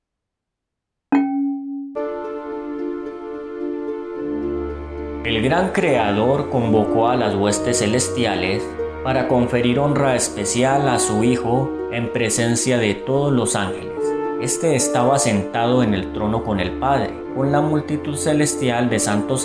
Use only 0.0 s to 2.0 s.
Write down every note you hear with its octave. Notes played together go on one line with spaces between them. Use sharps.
C#4 G5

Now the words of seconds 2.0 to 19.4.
El gran creador convocó a las huestes celestiales para conferir honra especial a su Hijo en presencia de todos los ángeles. Este estaba sentado en el trono con el Padre, con la multitud celestial de santos